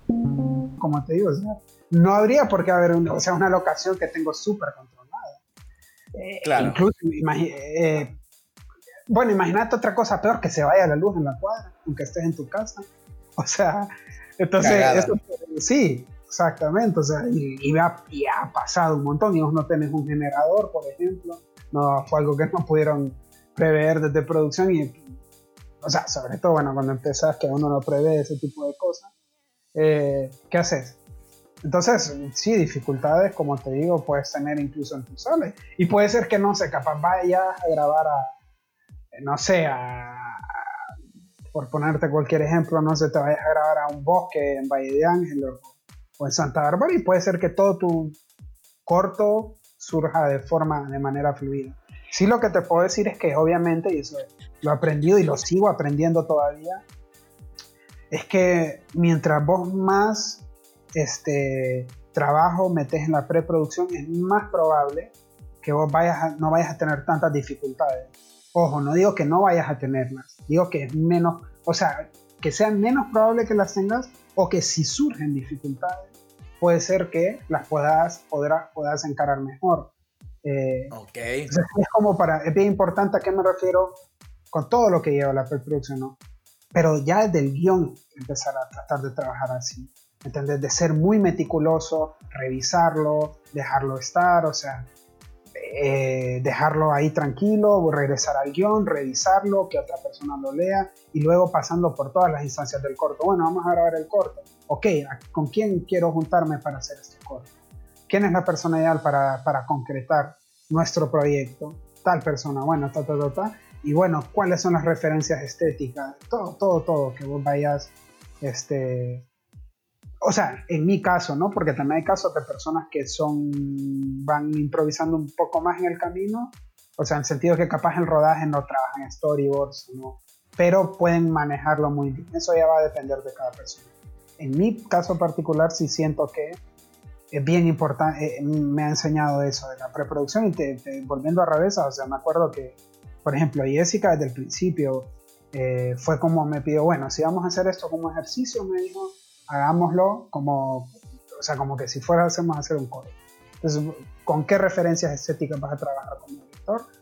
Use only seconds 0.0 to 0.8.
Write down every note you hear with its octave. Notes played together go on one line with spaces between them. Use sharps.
A#3
C#3
C4